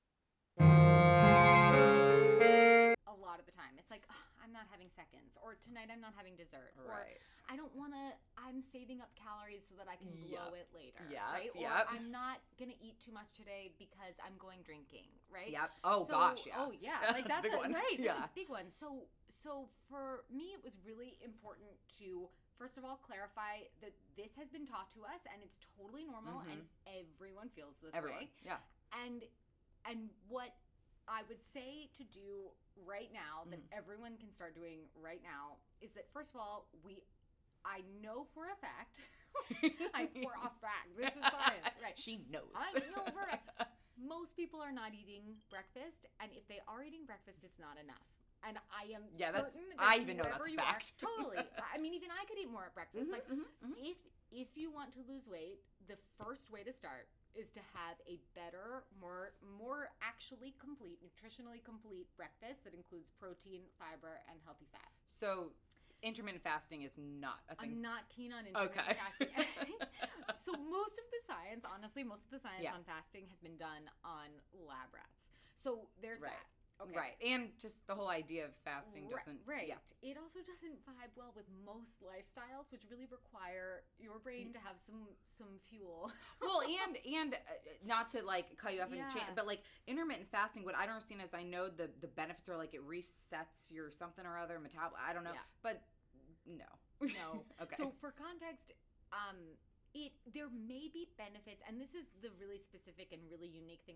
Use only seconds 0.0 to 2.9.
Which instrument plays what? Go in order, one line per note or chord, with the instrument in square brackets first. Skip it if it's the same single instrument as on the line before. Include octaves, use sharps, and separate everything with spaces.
[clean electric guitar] F#2 D#3 [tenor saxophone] F3
[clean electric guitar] C#2 G#3
[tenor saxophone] C#3
[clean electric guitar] A4
[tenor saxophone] A#3